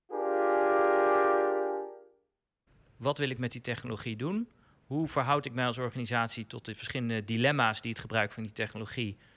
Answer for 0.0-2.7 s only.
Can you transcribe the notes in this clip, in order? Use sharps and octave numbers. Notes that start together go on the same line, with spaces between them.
D4 F4 G4 G#4 A#4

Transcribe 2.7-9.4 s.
Wat wil ik met die technologie doen? Hoe verhoud ik mij als organisatie tot de verschillende dilemma's die het gebruik van die technologie